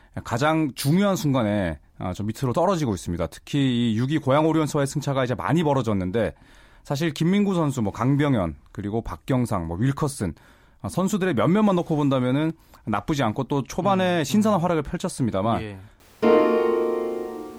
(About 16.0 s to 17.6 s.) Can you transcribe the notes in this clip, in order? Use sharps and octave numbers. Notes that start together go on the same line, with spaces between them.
A#3 C4 D#4 F4 F#4 A4